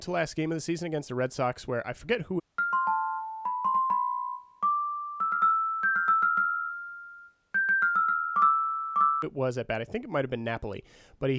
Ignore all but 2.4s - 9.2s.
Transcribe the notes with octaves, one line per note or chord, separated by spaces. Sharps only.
F6
C6
A5
B5
C6
C6
B5
D6
E6
F6
E6
G6
F6
E6
F6
F6
G6
G6
F6
E6
F6
D6
E6
D6
E6